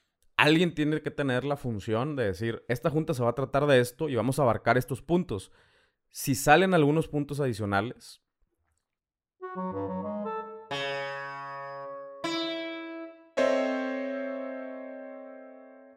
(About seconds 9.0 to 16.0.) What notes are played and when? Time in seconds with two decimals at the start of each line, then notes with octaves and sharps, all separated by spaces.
9.42 F#4
9.56 F#3
9.73 G2
9.88 F#3
10.03 G#3
10.25 A4
10.71 C#3
12.24 E4
13.37 C4 A4 C5 C#5 D#5 E5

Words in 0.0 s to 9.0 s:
Alguien tiene que tener la función de decir, esta junta se va a tratar de esto y vamos a abarcar estos puntos. Si salen algunos puntos adicionales